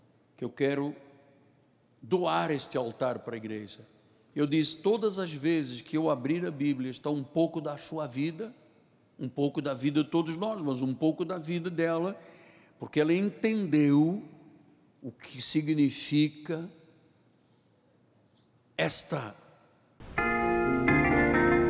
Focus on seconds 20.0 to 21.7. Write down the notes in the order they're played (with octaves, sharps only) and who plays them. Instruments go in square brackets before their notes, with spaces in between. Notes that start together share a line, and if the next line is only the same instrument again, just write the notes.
[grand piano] A#3 [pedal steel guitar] F4 G#4
[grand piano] F3
C3
[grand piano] D2 [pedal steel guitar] F4 G#4
[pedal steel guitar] G4
[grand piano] A#3 [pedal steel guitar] D4 F4
[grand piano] F3 [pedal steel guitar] C4 D#4
[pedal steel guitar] F4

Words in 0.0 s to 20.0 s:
que eu quero doar este altar para a igreja. Eu disse, todas as vezes que eu abrir a Bíblia, está um pouco da sua vida, um pouco da vida de todos nós, mas um pouco da vida dela, porque ela entendeu o que significa esta